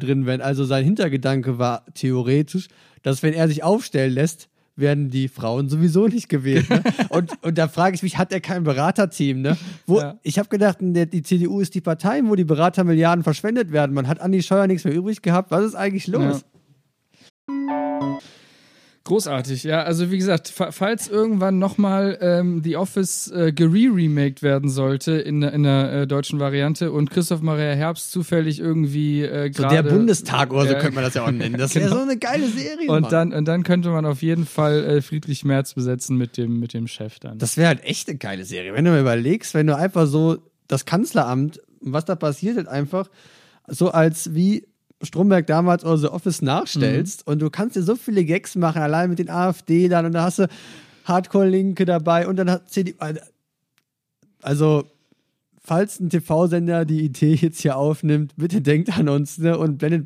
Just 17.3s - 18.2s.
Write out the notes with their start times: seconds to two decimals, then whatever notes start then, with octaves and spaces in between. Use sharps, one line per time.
17.48 C#4 B5
17.68 D5 F#5 A5
18.01 C#3 C#4 E5 B5